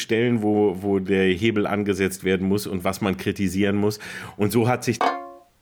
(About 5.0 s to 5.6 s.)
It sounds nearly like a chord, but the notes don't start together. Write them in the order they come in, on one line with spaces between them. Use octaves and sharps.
F#4 C#4 F4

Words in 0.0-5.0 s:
Stellen, wo, wo der Hebel angesetzt werden muss und was man kritisieren muss. Und so hat sich